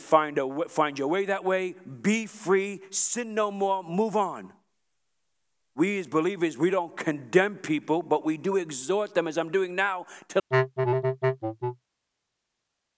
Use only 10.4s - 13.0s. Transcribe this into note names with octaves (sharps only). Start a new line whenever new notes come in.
C3
C3
B2
C3
C3
C3
A2
B2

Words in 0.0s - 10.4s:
find, a, find your way that way. Be free, sin no more, move on. We as believers, we don't condemn people, but we do exhort them, as I'm doing now, to